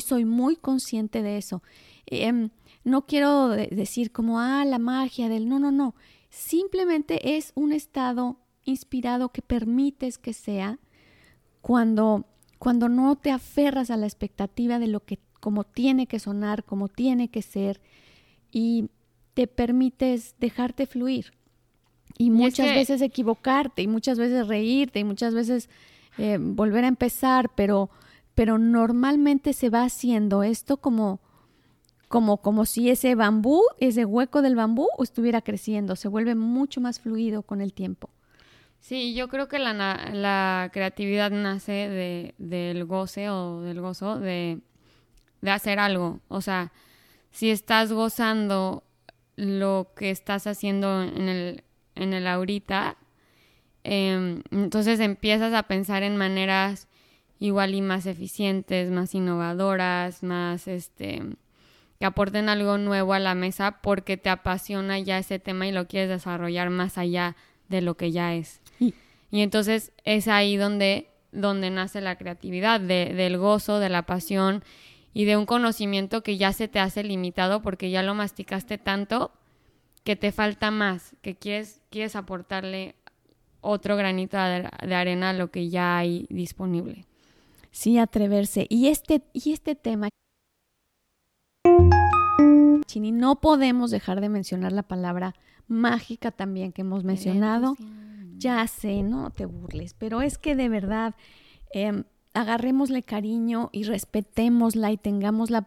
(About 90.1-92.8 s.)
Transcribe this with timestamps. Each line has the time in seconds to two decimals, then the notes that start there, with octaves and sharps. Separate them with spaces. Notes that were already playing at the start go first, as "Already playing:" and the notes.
91.65 F4
91.79 F2
91.92 G#5
92.13 D#6
92.39 D4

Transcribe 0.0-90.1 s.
soy muy consciente de eso. Em, no quiero decir como, ah, la magia del... No, no, no. Simplemente es un estado inspirado que permites que sea cuando, cuando no te aferras a la expectativa de lo que como tiene que sonar, como tiene que ser, y te permites dejarte fluir. Y muchas veces equivocarte, y muchas veces reírte, y muchas veces eh, volver a empezar, pero, pero normalmente se va haciendo esto como, como, como si ese bambú, ese hueco del bambú estuviera creciendo, se vuelve mucho más fluido con el tiempo. Sí, yo creo que la, la creatividad nace de, del goce o del gozo de, de hacer algo. O sea, si estás gozando lo que estás haciendo en el, en el ahorita, em, entonces empiezas a pensar en maneras igual y más eficientes, más innovadoras, más este que aporten algo nuevo a la mesa porque te apasiona ya ese tema y lo quieres desarrollar más allá de lo que ya es. Y entonces es ahí donde, donde nace la creatividad, de, del gozo, de la pasión y de un conocimiento que ya se te hace limitado porque ya lo masticaste tanto que te falta más, que quieres, quieres aportarle otro granito de arena a lo que ya hay disponible. Sí, atreverse. Y este, y este tema,